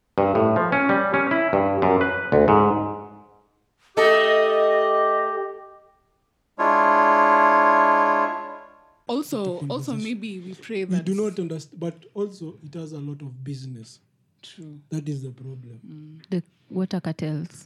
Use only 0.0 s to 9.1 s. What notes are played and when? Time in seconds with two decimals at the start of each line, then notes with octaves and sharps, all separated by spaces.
0.18 G2
0.35 A2
0.56 F3
0.72 C#4
0.89 G3
1.14 C#4
1.31 E4
1.53 G2
1.82 F#2
2.01 B4
2.32 D2
2.48 G#2
3.97 A3 G4 A4 D#5
6.59 G#3 D4 E4 F4 C#5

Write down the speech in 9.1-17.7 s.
Also, also maybe we pray we that do not understand, but also it has a lot of business. True. That is the problem. The water cartels.